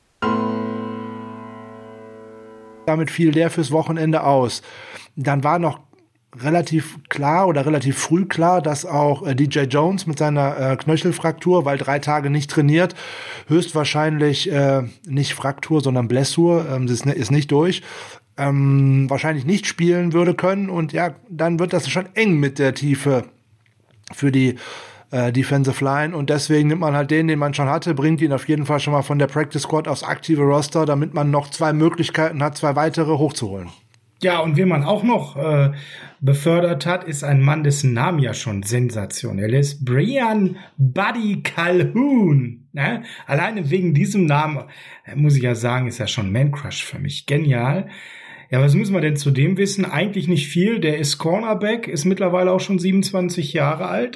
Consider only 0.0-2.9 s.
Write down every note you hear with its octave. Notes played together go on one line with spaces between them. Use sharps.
A2 B3 C6 F6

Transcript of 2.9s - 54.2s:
Damit fiel der fürs Wochenende aus. Dann war noch relativ klar oder relativ früh klar, dass auch äh, DJ Jones mit seiner äh, Knöchelfraktur, weil drei Tage nicht trainiert, höchstwahrscheinlich äh, nicht Fraktur, sondern Blessur, ähm, ist, ist nicht durch, ähm, wahrscheinlich nicht spielen würde können. Und ja, dann wird das schon eng mit der Tiefe für die äh, Defensive Line. Und deswegen nimmt man halt den, den man schon hatte, bringt ihn auf jeden Fall schon mal von der Practice Squad aufs aktive Roster, damit man noch zwei Möglichkeiten hat, zwei weitere hochzuholen. Ja, und wen man auch noch äh, befördert hat, ist ein Mann, dessen Name ja schon sensationell ist. Brian Buddy Calhoun. Ne? Alleine wegen diesem Namen, äh, muss ich ja sagen, ist er schon Man Crush für mich. Genial. Ja, was müssen wir denn zu dem wissen? Eigentlich nicht viel. Der ist Cornerback, ist mittlerweile auch schon 27 Jahre alt.